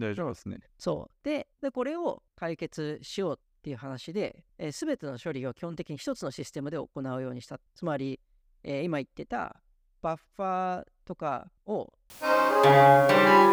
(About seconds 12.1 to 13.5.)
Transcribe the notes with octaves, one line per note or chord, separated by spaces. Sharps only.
C#4 D#4 C5
G#4 C#5
C#3
G3 D#4 C5 G5
F4 G4 G#5 B5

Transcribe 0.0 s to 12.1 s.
大丈夫ですね。そう。で、でこれを解決しようっていう話で、す、えー、べ、ての処理を基本的に一つのシステムで行うようにした。つまり、えー今言ってたバッファーとかを、